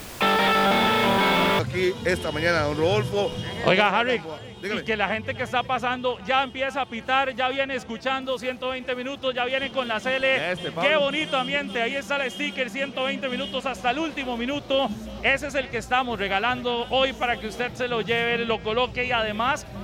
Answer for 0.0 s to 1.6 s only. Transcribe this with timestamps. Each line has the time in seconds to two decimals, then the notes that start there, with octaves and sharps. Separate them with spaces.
0.22 G3 A4
0.38 G3 A#4
0.47 A4
0.55 G3
0.70 A#2 A4
0.87 A#2
1.04 G3
1.20 F2 A4
1.36 G3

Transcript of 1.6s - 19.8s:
aquí esta mañana, don Rodolfo. Oiga, Harry, y que la gente que está pasando ya empieza a pitar, ya viene escuchando 120 minutos, ya viene con la Cele. Este, Qué bonito ambiente, ahí está el sticker, 120 minutos hasta el último minuto. Ese es el que estamos regalando hoy para que usted se lo lleve, lo coloque y además